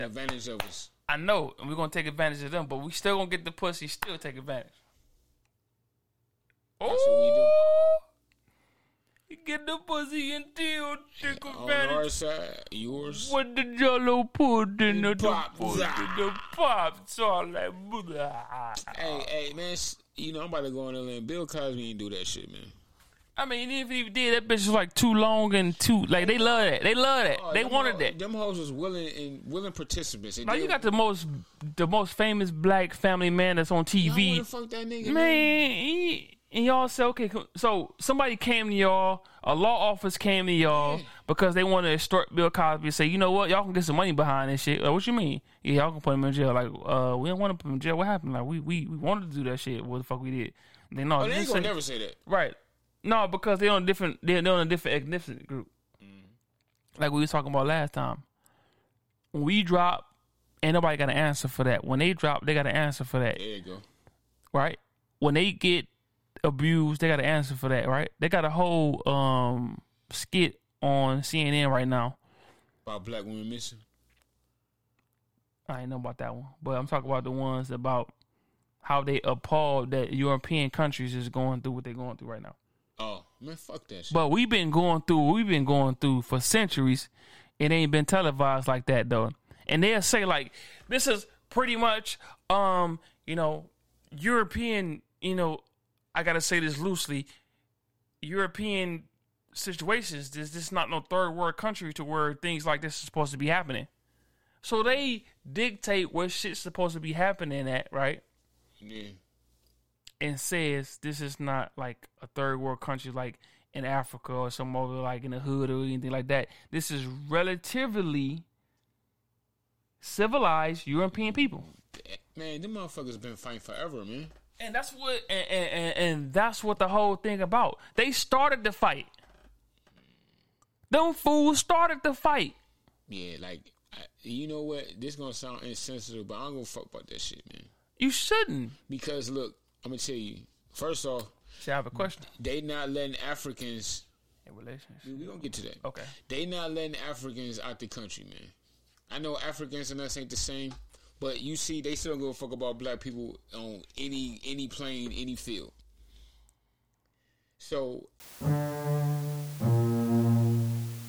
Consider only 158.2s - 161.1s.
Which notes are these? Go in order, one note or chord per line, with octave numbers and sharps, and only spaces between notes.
D3
A#2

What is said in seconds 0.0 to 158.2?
advantage of us. I know, and we're gonna take advantage of them, but we still gonna get the pussy. Still take advantage. That's what we do. Get the pussy until take On advantage. our side, yours. What the jello pudding or the Pop. pudding, the pop, all like blah. Hey, hey, man. You know I'm about to go on there and Bill Cosby ain't do that shit, man. I mean, if he did, that bitch was like too long and too like they love that. They love that. Oh, they them wanted ho- that. Them hoes was willing and willing participants. And Now they- you got the most, the most famous black family man that's on wanna TV. fuck that nigga, man. Man, he- and y'all say, okay, so somebody came to y'all, a law office came to y'all because they want to extort Bill Cosby and say, you know what, y'all can get some money behind this shit. Like, what you mean? Yeah, y'all can put him in jail. Like, uh, we don't want to put him in jail. What happened? Like, we we, we wanted to do that shit. What the fuck we did? They know. Oh, they ain't gonna say- never say that. Right. No, because they're on different they're, they're on a different ethnicity group. Like we was talking about last time. When we drop, ain't nobody got an answer for that. When they drop, they got an answer for that. There you go. Right? When they get abused, they got an answer for that, right? They got a whole um skit on CNN right now. About black women missing. I ain't know about that one. But I'm talking about the ones about how they appalled that European countries is going through what they're going through right now. Oh man, fuck that shit. But we've been going through we've been going through for centuries. It ain't been televised like that though. and they'll say like, "This is pretty much, um, you know, European. You know, I gotta say this loosely, European situations. This this is not no third world country to where things like this is supposed to be happening. So they dictate what shit's supposed to be happening at right." Yeah. and says this is not like a third world country like in Africa or some other like in the hood or anything like that. This is relatively civilized European people. Man, them motherfuckers been fighting forever, man. And that's what and, and, and, that's what the whole thing about. They started the fight. Them fools started the fight. Yeah, like I, you know what? This gonna sound insensitive, but I'm gonna fuck about that shit, man. You shouldn't. Because look, I'm gonna tell you. First off, See, I have a question. they not letting Africans. In relationship. We gonna get to that. Okay. They not letting Africans out the country, man. I know Africans and us ain't the same, but you see, they still don't give a fuck about black people on any any plane, any field. So,